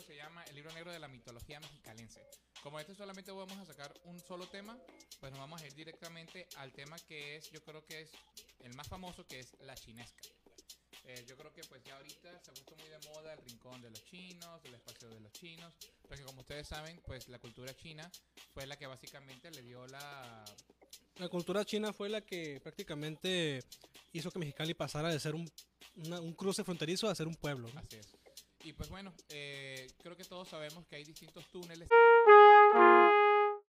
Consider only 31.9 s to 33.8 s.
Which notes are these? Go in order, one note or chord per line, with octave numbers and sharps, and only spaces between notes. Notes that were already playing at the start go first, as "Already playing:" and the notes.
Already playing: A#4
G#4
A#3 F4 G#4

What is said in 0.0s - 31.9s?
se llama El libro negro de la mitología mexicalense. Como este solamente vamos a sacar un solo tema, pues nos vamos a ir directamente al tema que es, yo creo que es el más famoso, que es la chinesca. Eh, yo creo que pues ya ahorita se ha puesto muy de moda el rincón de los chinos, el espacio de los chinos, porque como ustedes saben, pues la cultura china fue la que básicamente le dio la... La cultura china fue la que prácticamente hizo que Mexicali pasara de ser un, una- un cruce fronterizo a ser un pueblo. ¿no? Así es. Y pues bueno, eh, creo que todos sabemos que hay distintos túneles,